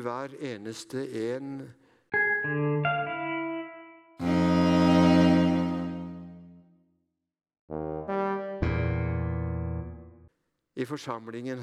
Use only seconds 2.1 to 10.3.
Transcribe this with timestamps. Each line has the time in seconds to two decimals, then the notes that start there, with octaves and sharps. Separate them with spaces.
2.14 G#4
2.44 D3
2.85 F5
3.07 E4
4.20 F2 D#4
7.70 D#2
8.08 G3
8.62 E2 A#2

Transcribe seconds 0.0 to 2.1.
hver eneste en